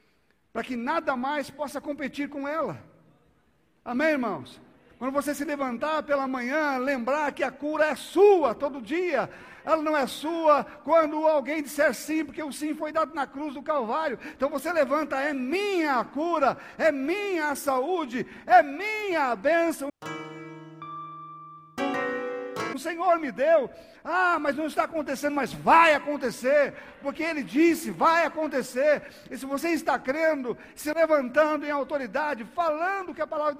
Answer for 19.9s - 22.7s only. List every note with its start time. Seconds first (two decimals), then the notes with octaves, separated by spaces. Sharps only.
20.02 D#3 E4
20.82 D6
21.78 B3 C#4 E4 G4 C#5
21.94 C4 B4 A#6
22.56 A3 A#3 E4